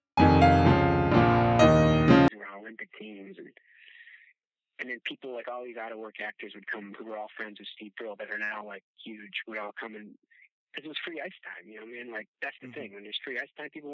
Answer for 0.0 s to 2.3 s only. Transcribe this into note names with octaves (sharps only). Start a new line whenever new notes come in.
F1 F2 D#3 G#5
F5
C#2 C#3 F3
A#1 A#2 F3
D#2 D#3 D#5
C#3 F3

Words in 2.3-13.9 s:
who were on Olympic teams and and then people like all these out of work actors would come who were all friends with Steve Brill that are now like huge. Would all come and because it was free ice time. You know, what I mean, like that's the Mhm. thing. When there's free ice time, people